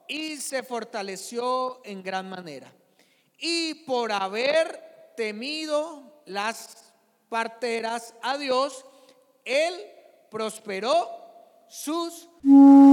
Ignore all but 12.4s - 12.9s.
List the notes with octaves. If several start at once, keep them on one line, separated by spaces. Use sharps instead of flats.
C#4